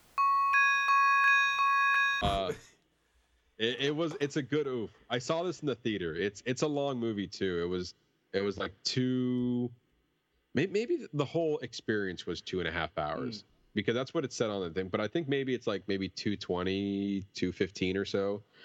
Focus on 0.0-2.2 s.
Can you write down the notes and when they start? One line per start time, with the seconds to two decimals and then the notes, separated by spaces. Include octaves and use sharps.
0.18 C#6
0.53 G#6 D#7
0.88 C#6
1.24 G#6 D#7
1.59 C#6
1.94 G#6 D#7